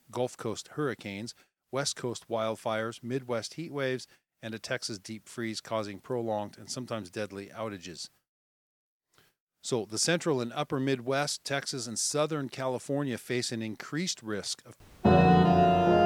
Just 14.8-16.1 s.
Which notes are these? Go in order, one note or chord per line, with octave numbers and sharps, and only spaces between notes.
F#1 F2 D3 F#4
F4
F3 G#3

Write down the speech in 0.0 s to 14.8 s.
Gulf Coast hurricanes, West Coast wildfires, Midwest heat waves, and a Texas deep freeze causing prolonged and sometimes deadly outages. So, the central and upper Midwest, Texas, and southern California face an increased risk of